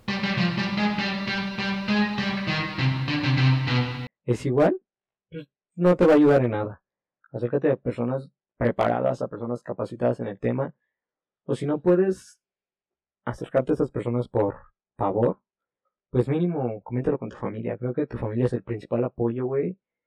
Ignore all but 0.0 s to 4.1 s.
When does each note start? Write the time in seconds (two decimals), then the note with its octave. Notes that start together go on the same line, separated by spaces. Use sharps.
0.09 G3
0.24 G3
0.38 F3
0.58 G3
0.78 G#3
0.99 G3
1.28 G3
1.59 G3
1.89 G#3
2.18 G3
2.48 D#3
2.79 C3
3.08 D3
3.24 C3
3.38 C3
3.67 B2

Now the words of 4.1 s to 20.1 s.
es igual, pues no te va a ayudar en nada. Acércate a personas preparadas, a personas capacitadas en el tema. O si no puedes acercarte a esas personas por favor, pues mínimo coméntalo con tu familia. Creo que tu familia es el principal apoyo, güey.